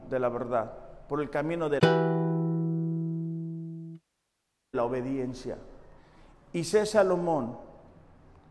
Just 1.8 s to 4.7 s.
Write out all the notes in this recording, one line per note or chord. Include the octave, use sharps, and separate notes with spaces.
E3 F#4 G4 B4